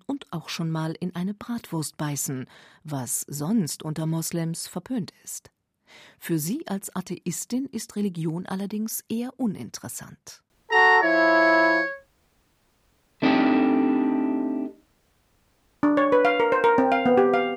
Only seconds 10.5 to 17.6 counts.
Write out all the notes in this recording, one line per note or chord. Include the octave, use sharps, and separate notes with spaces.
F#4 A4 A#5
F3 E4 C#5
A3 C4 D4 D#4 F#4 G4
D4
C#5
B4
F5
A#4
C5
A#4
C4
F5
B3
G4
F5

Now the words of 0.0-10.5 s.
und auch schon mal in eine Bratwurst beißen, was sonst unter Moslems verpönt ist. Für sie als Atheistin ist Religion allerdings eher uninteressant.